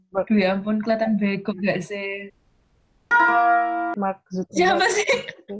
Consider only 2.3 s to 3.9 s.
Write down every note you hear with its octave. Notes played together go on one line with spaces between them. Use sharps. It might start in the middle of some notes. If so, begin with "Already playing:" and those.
A#4
E4
A#3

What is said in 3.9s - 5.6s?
Mark Zuckerberg. siapa sih?